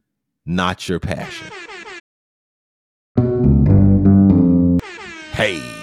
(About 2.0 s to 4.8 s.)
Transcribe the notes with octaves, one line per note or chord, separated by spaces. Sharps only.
B2
C#2
G1 G2
G2
F2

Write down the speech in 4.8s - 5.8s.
Hey,